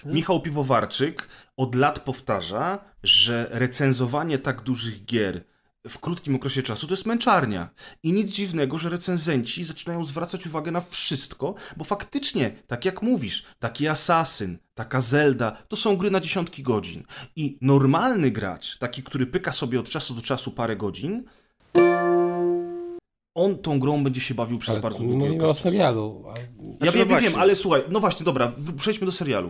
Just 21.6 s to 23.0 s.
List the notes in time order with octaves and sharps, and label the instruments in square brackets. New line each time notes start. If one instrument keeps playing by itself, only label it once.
[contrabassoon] F3 [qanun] F4 D5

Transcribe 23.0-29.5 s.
on tą grą będzie się bawił przez Ale bardzo długi mówimy okres o serialu. a- Ja Znaczy, wiem, no wiem, właśnie. ale słuchaj, no właśnie, dobra, przejdźmy do serialu.